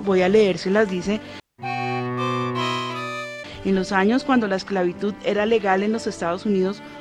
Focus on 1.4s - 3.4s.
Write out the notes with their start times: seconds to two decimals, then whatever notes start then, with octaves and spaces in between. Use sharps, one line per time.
1.63 B2 F#4 G5
2.17 C5 D6
2.55 E4 D#5 C6
2.93 D5 D#6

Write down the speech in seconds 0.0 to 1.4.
Voy a leérselas. Dice,